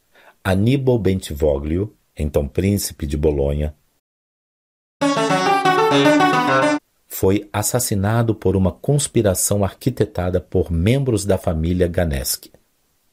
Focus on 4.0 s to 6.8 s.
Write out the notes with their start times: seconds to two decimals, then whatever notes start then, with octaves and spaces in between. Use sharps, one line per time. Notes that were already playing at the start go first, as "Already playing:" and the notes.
5.01 C#4
5.16 A3
5.30 F#3
5.46 G4
5.65 F#4
5.78 A4
5.91 C#3
6.05 D4
6.20 F#4
6.33 B3
6.47 C3
6.62 D4